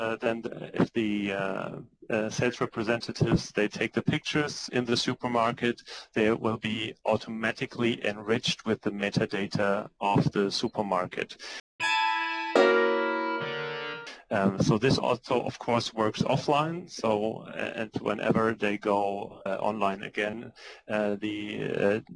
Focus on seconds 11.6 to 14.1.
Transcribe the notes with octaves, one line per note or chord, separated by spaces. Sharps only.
E4 A5 G#6 D#7
A#3 C#4 F#4 A#4
D3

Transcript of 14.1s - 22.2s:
Um, so this also of course works offline. So and whenever they go uh, online again uh, the uh,